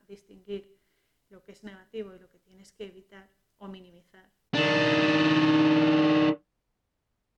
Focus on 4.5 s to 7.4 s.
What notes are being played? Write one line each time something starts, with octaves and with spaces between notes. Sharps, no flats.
D#3 D4